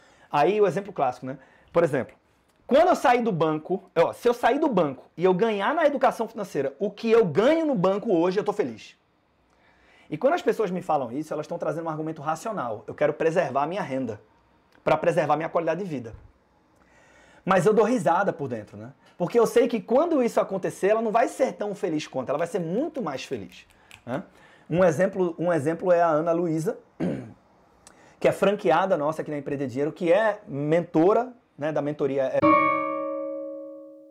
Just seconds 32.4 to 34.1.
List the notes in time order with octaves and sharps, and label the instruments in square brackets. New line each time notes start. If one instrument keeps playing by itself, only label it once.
[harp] D#4 C#5 D5 C#6 D6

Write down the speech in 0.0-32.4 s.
Aí o exemplo clássico, né? Por exemplo, quando eu sair do banco, ó, se eu sair do banco e eu ganhar na educação financeira o que eu ganho no banco hoje, eu tô feliz. E quando as pessoas me falam isso, elas estão trazendo um argumento racional. Eu quero preservar a minha renda para preservar minha qualidade de vida. Mas eu dou risada por dentro, né? Porque eu sei que quando isso acontecer, ela não vai ser tão feliz quanto, ela vai ser muito mais feliz. Né? Um, exemplo, um exemplo é a Ana Luísa, que é franqueada nossa aqui na Empreender Dinheiro, que é mentora né, da mentoria, é